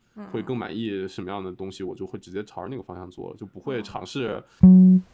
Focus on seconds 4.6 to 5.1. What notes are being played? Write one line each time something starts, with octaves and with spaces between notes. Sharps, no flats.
F#3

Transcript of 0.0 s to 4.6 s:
会更满意什么样的东西，我就会直接朝着那个方向做，就不会尝试，